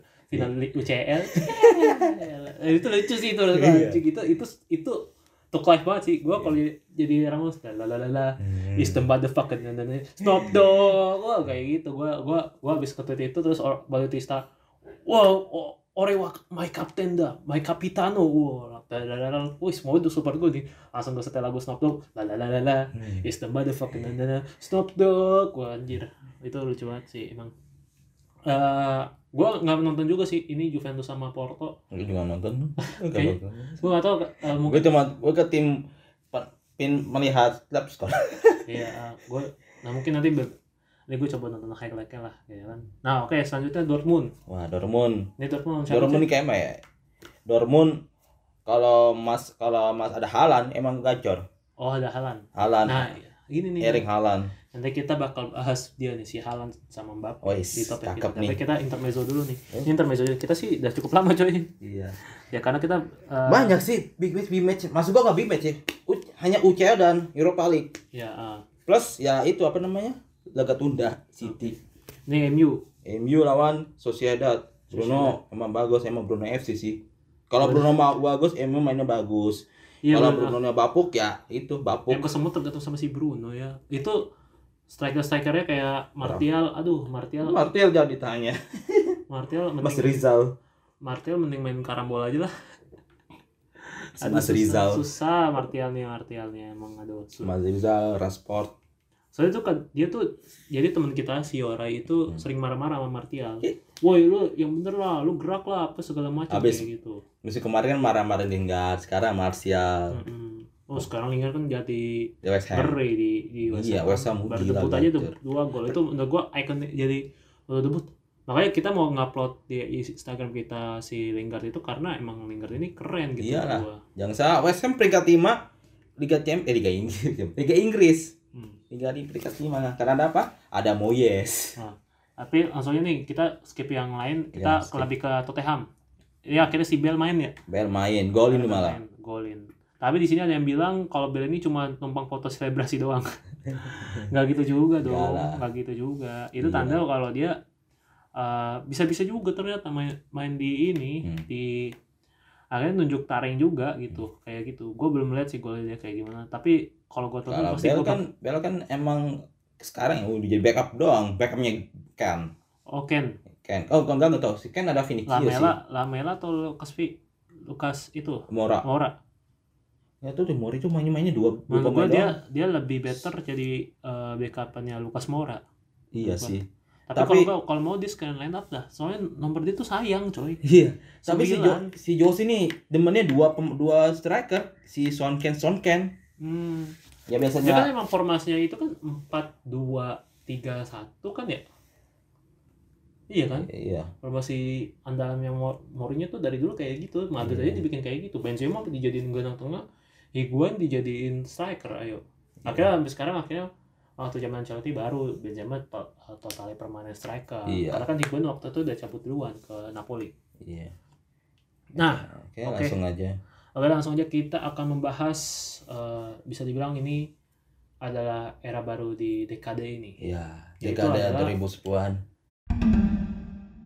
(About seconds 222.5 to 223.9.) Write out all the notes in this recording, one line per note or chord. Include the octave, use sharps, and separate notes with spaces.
A#3
A3
G3